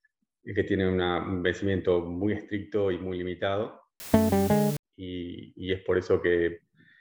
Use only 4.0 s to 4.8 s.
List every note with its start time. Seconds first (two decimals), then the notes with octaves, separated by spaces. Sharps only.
4.13 F#2 A3
4.32 G3
4.50 D3 G#3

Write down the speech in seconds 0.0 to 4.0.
que tiene un vencimiento muy estricto y muy limitado.